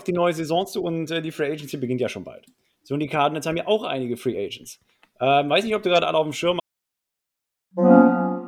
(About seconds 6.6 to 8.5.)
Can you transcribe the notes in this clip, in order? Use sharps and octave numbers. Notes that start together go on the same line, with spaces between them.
F3 F#3 A#3 B3 C#4